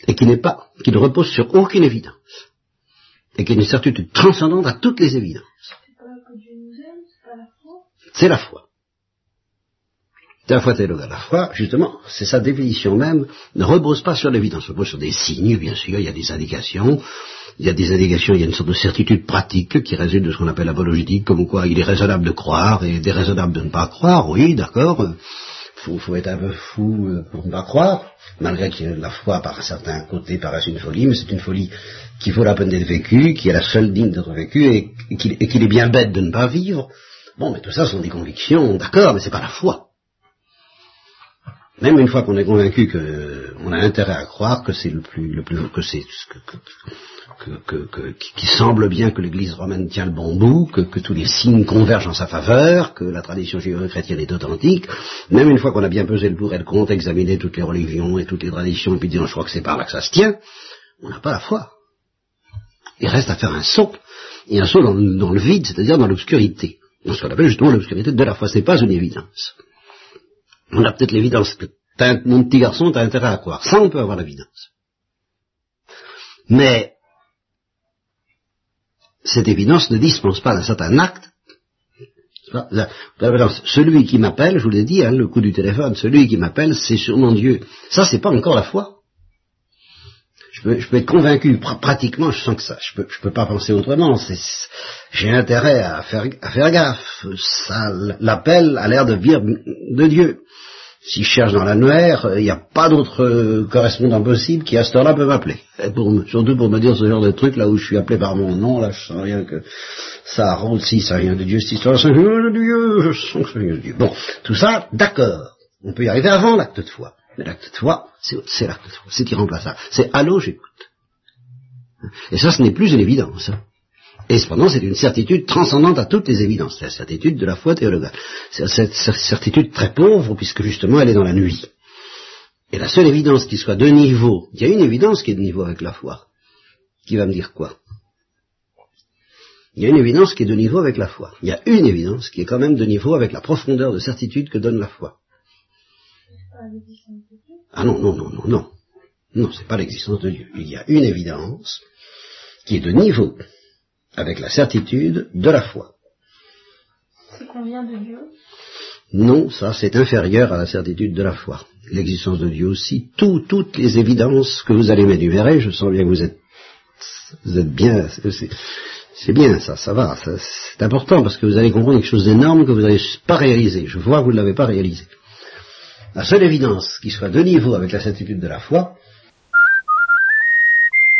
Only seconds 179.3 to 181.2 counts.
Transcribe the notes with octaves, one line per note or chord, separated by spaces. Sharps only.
F6
G6
D#6
F6
F6
G6
A6
A#6
C7